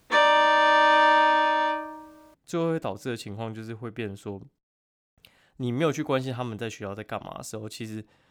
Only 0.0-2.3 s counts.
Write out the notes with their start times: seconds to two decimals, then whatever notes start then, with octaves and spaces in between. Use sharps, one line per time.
0.10 D#4 D5